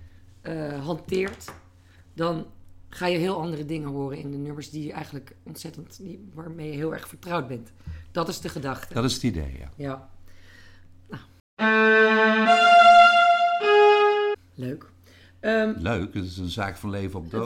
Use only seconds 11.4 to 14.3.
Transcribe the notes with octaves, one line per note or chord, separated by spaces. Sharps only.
A3
F5
G#4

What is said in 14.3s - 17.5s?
leuk. Ehm, Leuk, het is een zaak van leven op dood.